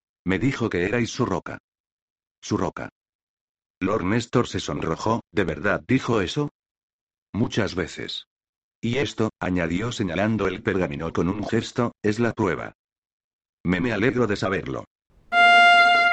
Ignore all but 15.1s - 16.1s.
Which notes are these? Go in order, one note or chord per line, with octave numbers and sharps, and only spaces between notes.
F5